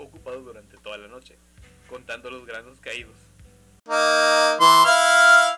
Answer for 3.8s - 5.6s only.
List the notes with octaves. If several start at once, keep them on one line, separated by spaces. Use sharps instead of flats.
A#3 D#4
E3 C6
E4 F5 F6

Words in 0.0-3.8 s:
ocupado durante toda la noche, contando los granos caídos.